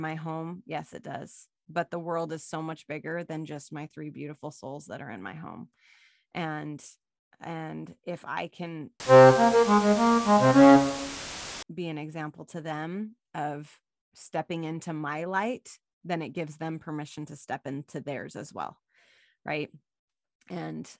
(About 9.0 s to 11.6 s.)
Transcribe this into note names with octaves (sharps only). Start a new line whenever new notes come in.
C3 C4
A#3
A#3
G#3
G#3
A#3
G#3
C3 C4
C#3 C#4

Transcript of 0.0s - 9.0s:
my home? Yes, it does. But the world is so much bigger than just my three beautiful souls that are in my home. And and if I can